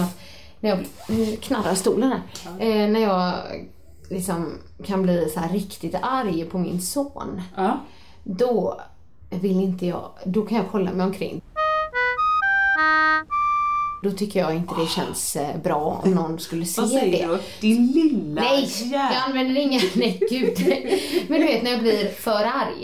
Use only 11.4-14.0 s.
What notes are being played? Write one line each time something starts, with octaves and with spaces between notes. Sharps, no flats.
D#5
B4
D#6
G5
D#4
D6